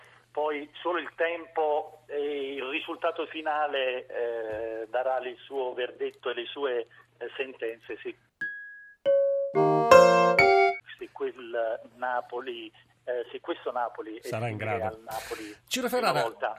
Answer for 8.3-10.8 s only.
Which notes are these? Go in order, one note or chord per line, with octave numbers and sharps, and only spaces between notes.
G#6
C#5
D#3 A#3 G4
F3 A#4 C5 C#5 F6
G4 F5 C#7